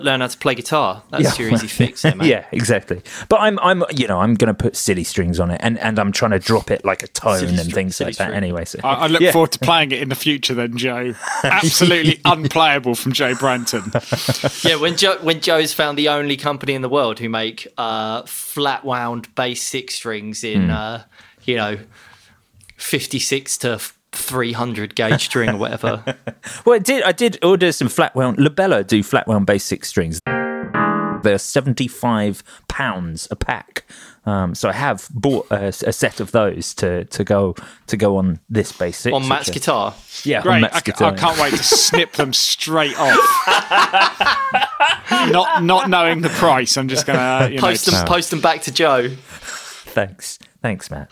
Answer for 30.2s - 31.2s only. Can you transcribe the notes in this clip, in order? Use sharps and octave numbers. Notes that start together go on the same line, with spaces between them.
A#3 G4 C5 D#5 G5
E3 G#3 A3 D4 E4